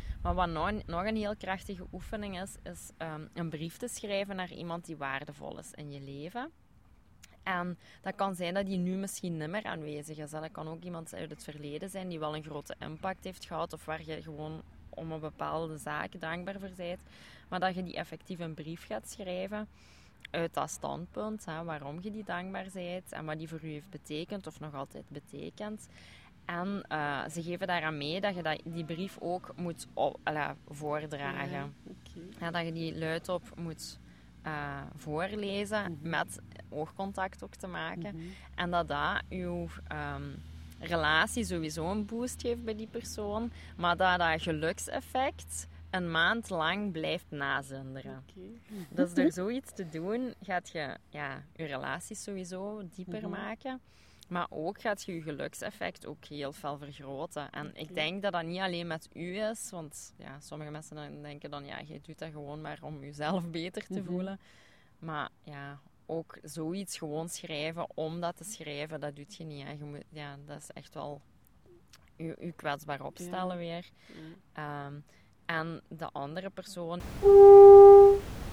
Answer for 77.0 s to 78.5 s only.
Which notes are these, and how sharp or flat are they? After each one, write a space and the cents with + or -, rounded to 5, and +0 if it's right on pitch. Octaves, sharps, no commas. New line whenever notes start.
G4 +30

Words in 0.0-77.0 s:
Maar wat nog, een- nog een heel krachtige oefening is, is ehm, een brief te schrijven naar iemand die waardevol is in je leven. En dat kan zijn dat die nu misschien niet meer aanwezig is. Dat kan ook iemand uit het verleden zijn die wel een grote impact heeft gehad. Of waar je gewoon om een bepaalde zaak dankbaar voor bent. Maar dat je die effectief een brief gaat schrijven uit dat standpunt. Hè, waarom je die dankbaar bent en wat die voor u heeft betekend of nog altijd betekent. En eh, ze geven daaraan mee dat je dat, die brief ook moet op, voordragen. Ja, oké. Ja, dat je die luidop moet eh, voorlezen Mhm. met oogcontact ook te maken. Mhm. En dat dat uw ehm, relatie sowieso een boost geeft bij die persoon, maar dat dat gelukseffect een maand lang blijft nazinderen. Oké. Dus door zoiets te doen, gaat je ja, je relaties sowieso dieper Mhm. maken. Maar ook gaat je je gelukseffect ook heel veel vergroten. En ik denk dat dat niet alleen met u is. Want ja, sommige mensen dan denken dan, ja, je doet dat gewoon maar om jezelf beter te Mhm. voelen. Maar ja, ook zoiets gewoon schrijven om dat te schrijven, dat doet je niet. Hè. Je moet, ja, dat is echt wel je, kwetsbaar opstellen Ja. weer. Ja. Ehm, en de andere persoon,